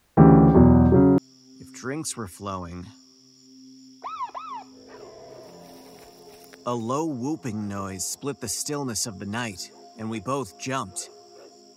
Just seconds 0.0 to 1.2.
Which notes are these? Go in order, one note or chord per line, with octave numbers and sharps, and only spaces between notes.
D2 C#3 E3 G4
E2 B2 F#3
C#3 F#3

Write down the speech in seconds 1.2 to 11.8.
if drinks were flowing, a low whooping noise split the stillness of the night, and we both jumped.